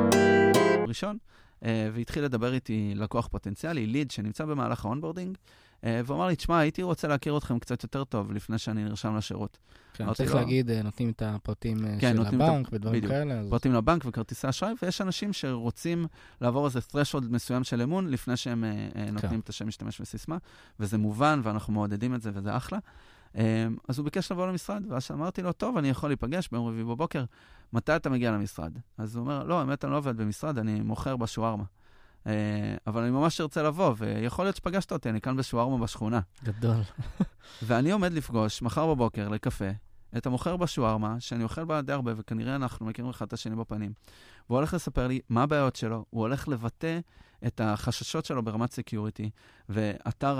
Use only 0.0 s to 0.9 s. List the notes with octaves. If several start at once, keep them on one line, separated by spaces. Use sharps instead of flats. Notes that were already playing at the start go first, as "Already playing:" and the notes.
Already playing: G2 E3 A#3
E4 G4
G#2 F3 G#3 E4 G4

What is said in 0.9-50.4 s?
ראשון, והתחיל לדבר איתי לקוח פוטנציאלי, lead, שנמצא במהלך ה onboarding, והוא אמר לי, תשמע, הייתי רוצה להכיר אתכם קצת יותר טוב לפני שאני נרשם לשירות. כן, צריך להגיד, נותנים את הפרטים כן, של הבנק ודברים בדיוק, כאלה. פרטים לבנק וכרטיסי אשראי, ויש אנשים שרוצים לעבור איזה threshold מסוים של אמון לפני שהם נותנים כן. את השם משתמש וסיסמה, וזה מובן, ואנחנו מעודדים את זה, וזה אחלה. אז הוא ביקש לבוא למשרד, ואז אמרתי לו, טוב, אני יכול להיפגש ביום רביעי בבוקר, מתי אתה מגיע למשרד? אז הוא אומר, לא, האמת, אני לא עובד במשרד, אני מוכר בשווארמה. אבל אני ממש ארצה לבוא, ויכול להיות שפגשת אותי, אני כאן בשווארמה בשכונה. גדול. ואני עומד לפגוש מחר בבוקר לקפה את המוכר בשווארמה, שאני אוכל בה די הרבה, וכנראה אנחנו מכירים אחד את השני בפנים. והוא הולך לספר לי מה הבעיות שלו, הוא הולך לבטא את החששות שלו ברמת security, ואתר